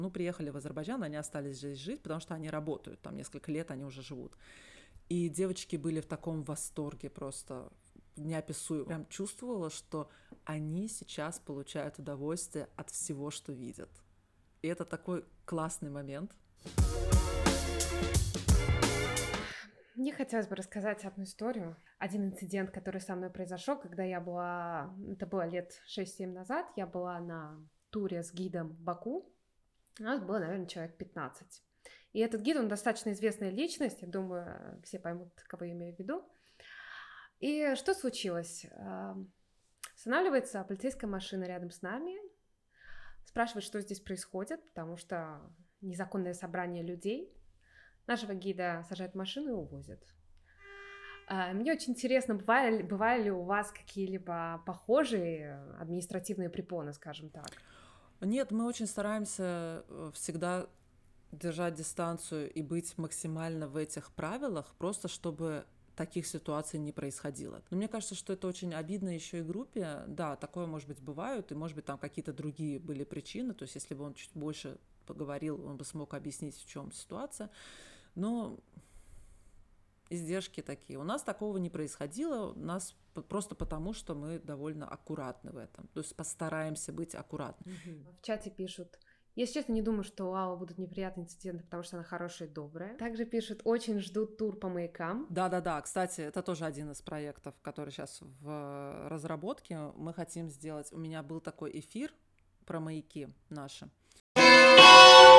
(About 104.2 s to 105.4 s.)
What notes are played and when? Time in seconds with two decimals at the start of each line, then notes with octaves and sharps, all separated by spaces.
104.36 B3 E4 C5
104.78 F#4 C5 A5 B5